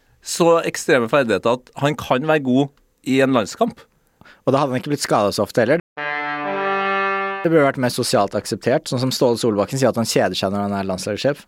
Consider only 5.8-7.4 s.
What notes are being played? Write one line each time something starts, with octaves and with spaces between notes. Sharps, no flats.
D3
G3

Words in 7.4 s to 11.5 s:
Det burde vært mer sosialt akseptert. Sånn som Ståle Solbakken sier at han kjeder seg når han er landslagssjef.